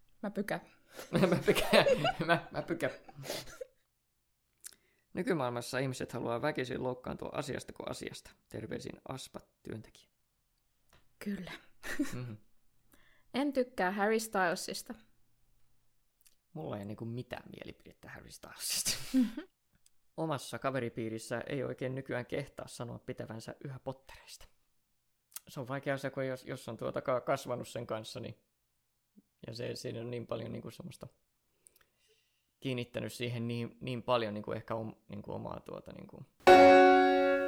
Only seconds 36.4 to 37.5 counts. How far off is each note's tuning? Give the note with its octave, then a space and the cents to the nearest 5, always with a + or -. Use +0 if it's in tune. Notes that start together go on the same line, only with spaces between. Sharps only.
C#4 +0 F#4 +0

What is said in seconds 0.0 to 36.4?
Mä pykä. mä pykä. mä, mä pykä. Nykymaailmassa ihmiset haluaa väkisin loukkaantua asiasta kuin asiasta. Terveisin Aspat työntekijä. Kyllä. Mm-hmm. En tykkää Harry Stylesista. Mulla ei niinku mitään mielipidettä Harry Stylesista. Omassa kaveripiirissä ei oikein nykyään kehtaa sanoa pitävänsä yhä pottereista. Se on vaikea asia, kun jos, jos on tuota ka- kasvanut sen kanssa, niin ja se, siinä on niin paljon niin kuin semmoista kiinnittänyt siihen niin, niin paljon niin kuin ehkä om, niin kuin omaa tuota, niin kuin,